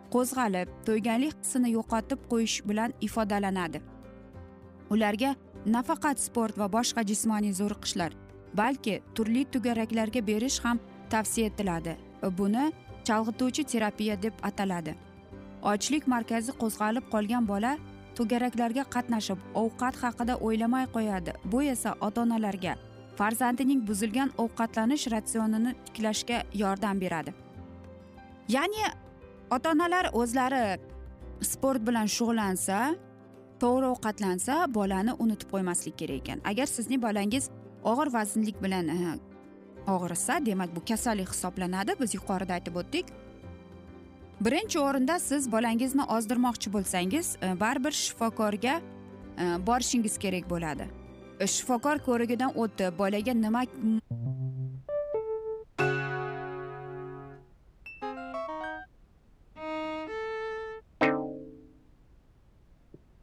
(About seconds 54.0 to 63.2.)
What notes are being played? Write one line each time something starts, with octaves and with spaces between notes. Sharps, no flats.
A#2
C3
D5
A4
C#3 F#4 F#6 E7
E7
C4 G#4
F5
E5 C#6
D#4
F#5 G6
D#4
A4
D3 C4 D#4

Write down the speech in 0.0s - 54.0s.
qo'zg'alib to'yganlik hissini yo'qotib qo'yish bilan ifodalanadi. Ularga nafaqat sport va boshqa jismoniy zo'riqishlar balki turli to'garaklarga berish ham tavsiya etiladi. Buni chalg'ituvchi terapiya deb ataladi. Ochlik markazi qo'zg'alib qolgan bola to'garaklarga qatnashib ovqat haqida o'ylamay qo'yadi. Bu esa ota onalarga farzandining buzilgan ovqatlanish ratsionini tiklashga yordam beradi. Ya'ni ota onalar o'zlari sport bilan shug'ullansa to'g'ri ovqatlansa bolani unutib qo'ymaslik kerak ekan. Agar sizning bolangiz og'ir vaznlik bilan e, og'risa demak bu kasallik hisoblanadi. Biz yuqorida aytib o'tdik. Birinchi o'rinda siz bolangizni ozdirmoqchi bo'lsangiz e, baribir shifokorga e, borishingiz kerak bo'ladi. Shifokor ko'rigidan o'tib bolaga nima